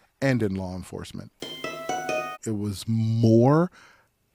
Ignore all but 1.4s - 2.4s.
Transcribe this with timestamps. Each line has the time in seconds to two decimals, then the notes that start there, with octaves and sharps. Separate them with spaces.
1.42 C6
1.64 E5
1.89 F#5
2.09 D#5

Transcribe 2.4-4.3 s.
It was more